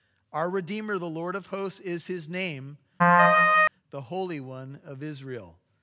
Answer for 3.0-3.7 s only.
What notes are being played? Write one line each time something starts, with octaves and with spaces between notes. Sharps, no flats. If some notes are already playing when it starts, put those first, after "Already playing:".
Already playing: F3
D#5